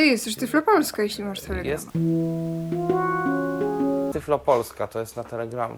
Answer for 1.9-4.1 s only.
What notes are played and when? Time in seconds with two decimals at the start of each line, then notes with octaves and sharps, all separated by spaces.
1.95 E3
2.72 F4
2.90 F#4
3.26 C#4
3.61 G#4
3.80 C#4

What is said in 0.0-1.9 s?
jest też Tyflopolska, jeśli masz Telegram. Jest